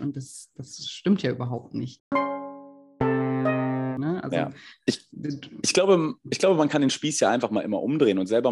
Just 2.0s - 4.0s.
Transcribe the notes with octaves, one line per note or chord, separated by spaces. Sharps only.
C#4 C6
C3 A4
D#5